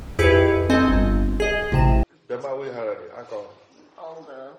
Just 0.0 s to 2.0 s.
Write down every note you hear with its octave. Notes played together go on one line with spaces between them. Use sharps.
F2 E4 G4 G#4 B4 C#7
C4 A4 D#5 G#5
G1
G#4 D#5
A1 C3 E7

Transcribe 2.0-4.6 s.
ဓမ္မဝိဟာရတွေအကောင်း All the,